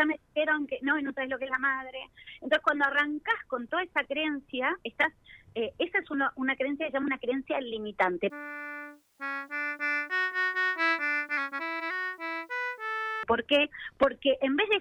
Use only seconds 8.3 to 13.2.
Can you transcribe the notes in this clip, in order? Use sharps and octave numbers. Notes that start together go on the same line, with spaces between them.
D4
C#4
D4
D4
F#4
F#4
F#4
E4
D4
D4
C#4
C#4
E4
E4
F#4
E4
B4
A4